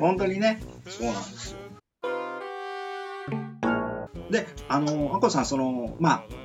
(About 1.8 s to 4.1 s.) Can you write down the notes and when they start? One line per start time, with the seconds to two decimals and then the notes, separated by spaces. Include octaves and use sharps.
2.04 C3 D#4 F4 B4
2.41 F#4 G4
3.28 C#3 A3
3.63 A#1 A2 G#3 A#3 E4 G#5 C#6 F6